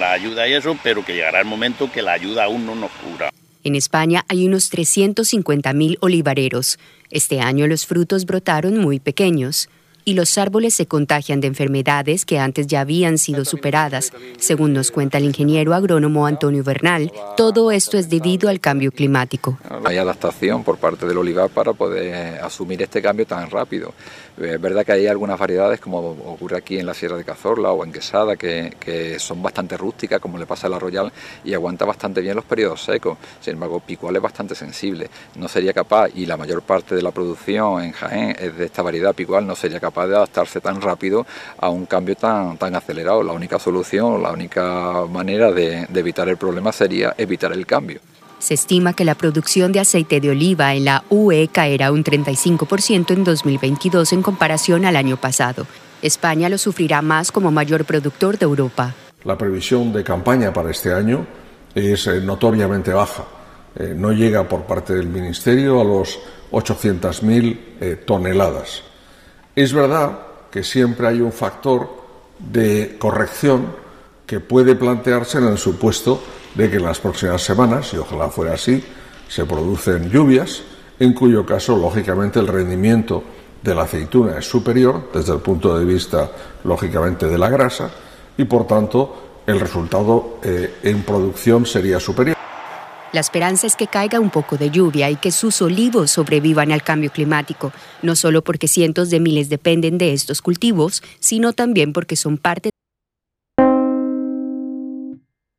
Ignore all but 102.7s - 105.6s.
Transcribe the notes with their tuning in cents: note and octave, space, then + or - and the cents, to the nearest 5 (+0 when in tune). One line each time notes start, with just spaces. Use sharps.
C4 +0 D#4 +0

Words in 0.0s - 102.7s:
la ayuda y eso, pero que llegará el momento que la ayuda aún no nos cura. En España hay unos 350.000 olivareros. Este año los frutos brotaron muy pequeños y los árboles se contagian de enfermedades que antes ya habían sido superadas. Según nos cuenta el ingeniero agrónomo Antonio Bernal, todo esto es debido al cambio climático. Hay adaptación por parte del olivar para poder asumir este cambio tan rápido. Es verdad que hay algunas variedades, como ocurre aquí en la Sierra de Cazorla o en Quesada, que, son bastante rústicas, como le pasa a la Royal, y aguanta bastante bien los periodos secos. Sin embargo, Picual es bastante sensible. No sería capaz, y la mayor parte de la producción en Jaén es de esta variedad Picual, no sería capaz de adaptarse tan rápido a un cambio tan, tan acelerado. La única solución, la única manera de evitar el problema sería evitar el cambio. Se estima que la producción de aceite de oliva en la UE caerá un 35% en 2022 en comparación al año pasado. España lo sufrirá más como mayor productor de Europa. La previsión de campaña para este año es eh, notoriamente baja. eh, no llega por parte del Ministerio a los 800.000 eh, toneladas. Es verdad que siempre hay un factor de corrección que puede plantearse en el supuesto de que en las próximas semanas, y ojalá fuera así, se producen lluvias, en cuyo caso, lógicamente, el rendimiento de la aceituna es superior desde el punto de vista, lógicamente, de la grasa y, por tanto, el resultado eh, en producción sería superior. La esperanza es que caiga un poco de lluvia y que sus olivos sobrevivan al cambio climático, no solo porque cientos de miles dependen de estos cultivos, sino también porque son parte